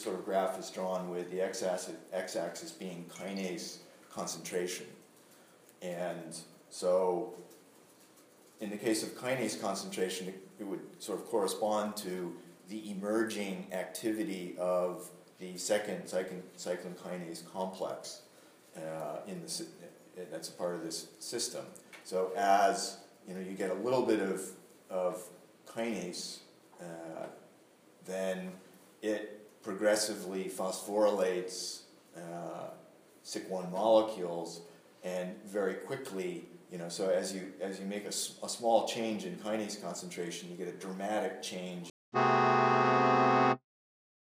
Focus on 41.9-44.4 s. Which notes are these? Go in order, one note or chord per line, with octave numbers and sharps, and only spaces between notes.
C3 A3 B3 C4 F#4 G#4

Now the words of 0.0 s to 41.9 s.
sort of graph is drawn with the x-axis, being kinase concentration. And so in the case of kinase concentration, it, it would sort of correspond to the emerging activity of the second cyclin, cyclin kinase complex uh, in the, that's a part of this system. So as you know, you get a little bit of, of kinase, uh, then it progressively phosphorylates uh, SIC1 molecules and very quickly, you know, so as you, as you make a small change in kinase concentration, you get a dramatic change